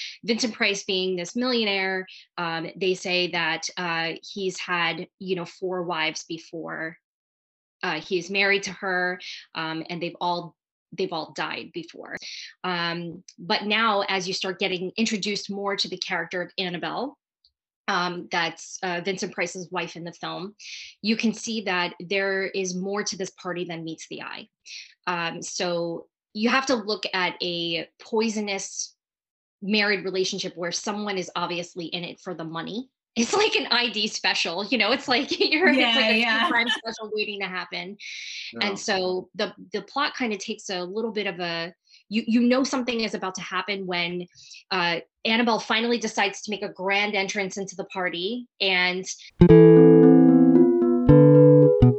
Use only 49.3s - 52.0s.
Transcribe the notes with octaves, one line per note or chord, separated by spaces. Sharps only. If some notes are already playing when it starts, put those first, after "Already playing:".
F3
E3 A4
C4
C4
B3
F4
B3
D3 B4
B4
G#4
B2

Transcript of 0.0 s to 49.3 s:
Vincent Price being this millionaire, um, they say that uh, he's had you know four wives before uh, he's married to her, um, and they've all they've all died before. Um, but now, as you start getting introduced more to the character of Annabelle, um, that's uh, Vincent Price's wife in the film, you can see that there is more to this party than meets the eye. Um, so you have to look at a poisonous married relationship where someone is obviously in it for the money it's like an ID special, you know, it's like you're yeah, it's like a yeah. crime special waiting to happen. No. And so the the plot kind of takes a little bit of a you you know something is about to happen when uh, Annabelle finally decides to make a grand entrance into the party, and